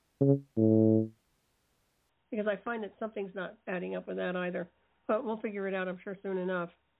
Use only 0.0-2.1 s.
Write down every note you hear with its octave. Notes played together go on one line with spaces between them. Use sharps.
C#3
A2